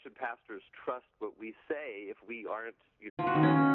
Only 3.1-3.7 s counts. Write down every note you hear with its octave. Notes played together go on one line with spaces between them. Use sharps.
F3
F#4
D#3
C#4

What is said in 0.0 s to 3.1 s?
should pastors trust what we say if we aren't, you